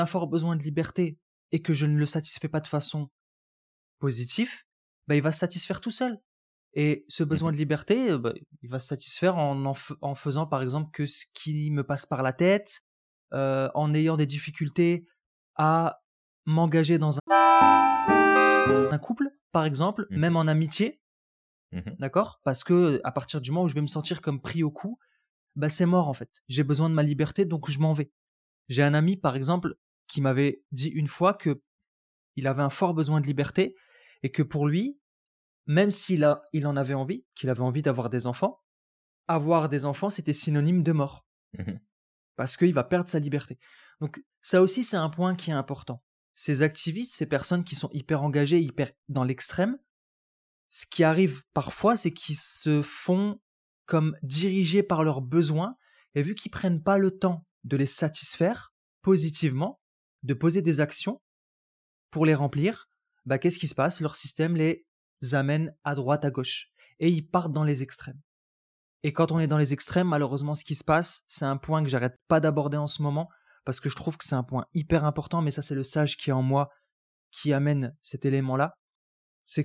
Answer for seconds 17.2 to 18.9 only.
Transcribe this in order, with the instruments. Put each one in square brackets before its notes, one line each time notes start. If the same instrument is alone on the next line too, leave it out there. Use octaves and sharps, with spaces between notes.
[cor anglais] E4 [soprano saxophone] D5 [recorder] G5
[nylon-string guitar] C#4 [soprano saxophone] A5
[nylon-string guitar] A3 D#4 [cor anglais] G4
[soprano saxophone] C5 [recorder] D#6
[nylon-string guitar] C3 G#4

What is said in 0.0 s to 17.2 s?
un fort besoin de liberté et que je ne le satisfais pas de façon positive, bah il va se satisfaire tout seul. Et ce besoin de liberté, euh, bah, il va se satisfaire en, en, faisant par exemple que ce qui me passe par la tête, euh, en ayant des difficultés à m'engager dans